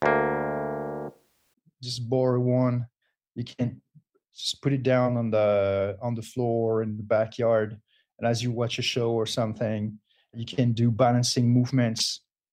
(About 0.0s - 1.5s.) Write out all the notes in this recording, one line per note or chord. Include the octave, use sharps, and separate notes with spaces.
D2 A#3